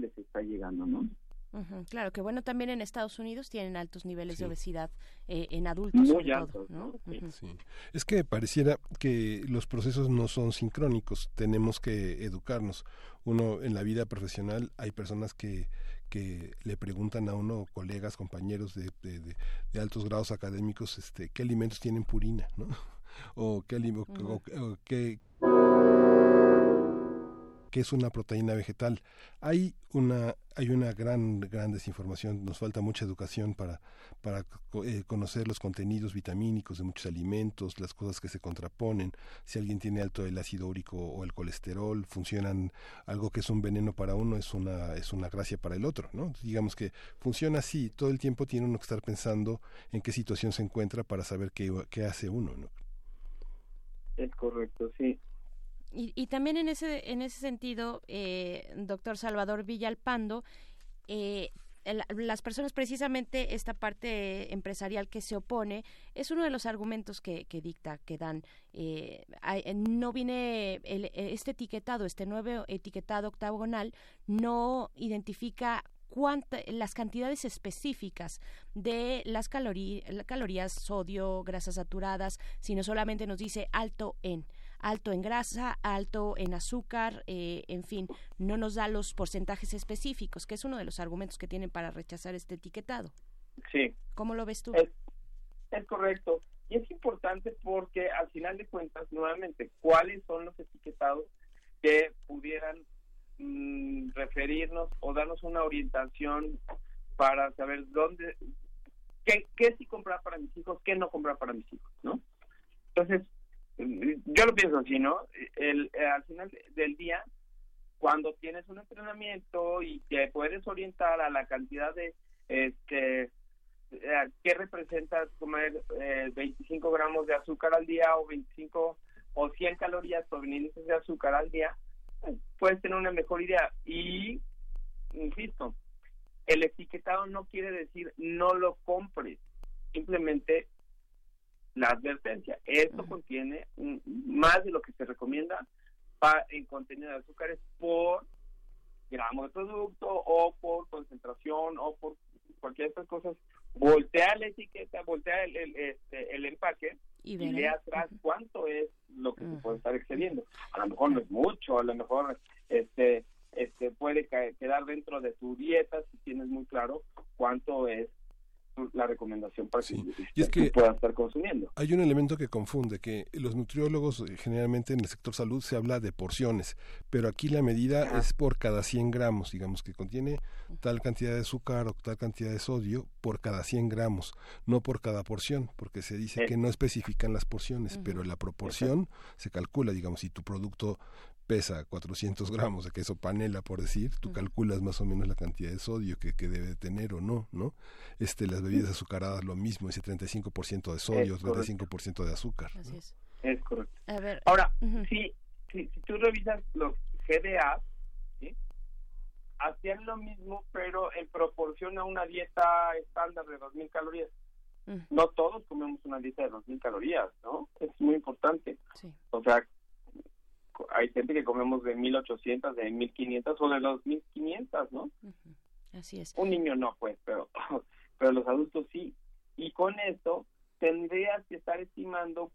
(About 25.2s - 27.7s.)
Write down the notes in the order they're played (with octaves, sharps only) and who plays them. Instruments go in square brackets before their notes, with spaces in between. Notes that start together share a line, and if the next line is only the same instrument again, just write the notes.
[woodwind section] F#2 C3 D#3 B3 E4 F#4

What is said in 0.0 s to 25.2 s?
les está llegando, ¿no? Ujú, Claro, que bueno, también en Estados Unidos tienen altos niveles de obesidad eh, en adultos, Muy sobre altos, todo. ¿no? Sí. Es que pareciera que los procesos no son sincrónicos, tenemos que educarnos. Uno en la vida profesional hay personas que, que le preguntan a uno colegas, compañeros de, de, de, altos grados académicos, este, qué alimentos tienen purina, ¿no? O qué, o, qué,